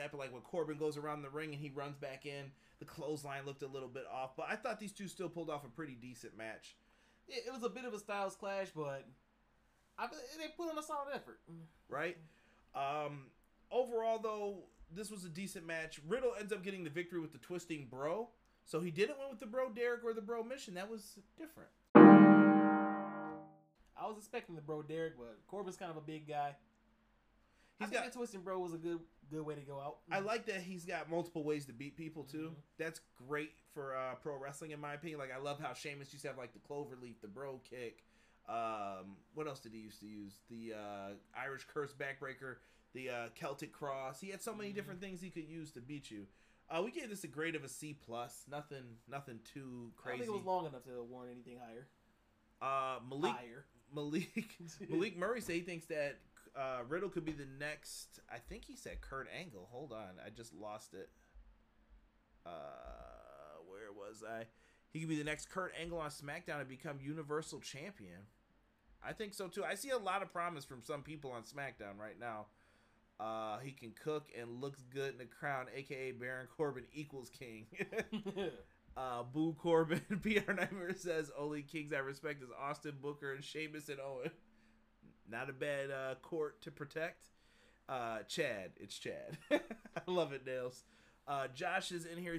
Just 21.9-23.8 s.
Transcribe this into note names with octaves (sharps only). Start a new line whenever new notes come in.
A#2 D#3 G3 G#3 A#3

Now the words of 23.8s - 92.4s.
I was expecting the bro Derek, but Corbin's kind of a big guy. He's I think got the twisting bro was a good good way to go out. I like that he's got multiple ways to beat people too. Mhm. That's great for uh, pro wrestling, in my opinion. Like I love how Sheamus used to have like the clover leaf, the Brogue kick. Um, what else did he used to use? The uh, Irish curse backbreaker, the uh, Celtic cross. He had so many Mhm. different things he could use to beat you. Uh, we gave this a grade of a C plus. Nothing, nothing too crazy. I think it was long enough to warrant anything higher. Uh, Malik Higher. Malik Malik Murray said he thinks that uh, Riddle could be the next. I think he said Kurt Angle. Hold on, I just lost it. Uh, where was I? He could be the next Kurt Angle on SmackDown and become Universal Champion. I think so too. I see a lot of promise from some people on SmackDown right now. Uh, he can cook and looks good in the crown, aka Baron Corbin equals king. Uh, Boo Corbin, PR Nightmare says only kings I respect is Austin Booker and Sheamus and Owen. Not a bad uh, court to protect. Uh, Chad, it's Chad. I love it, Nails. Uh, Josh is in here